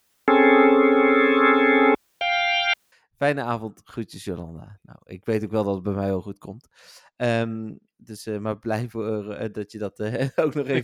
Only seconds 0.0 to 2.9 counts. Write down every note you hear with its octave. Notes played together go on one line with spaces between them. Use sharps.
C4 C#4 G#4 A4
F5 G5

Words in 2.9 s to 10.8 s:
Fijne avond, groetjes Jolanda. Nou, ik weet ook wel dat het bij mij wel goed komt. Ehm, dus, eh, maar blij voor eh, dat je dat eh, ook nog even Ik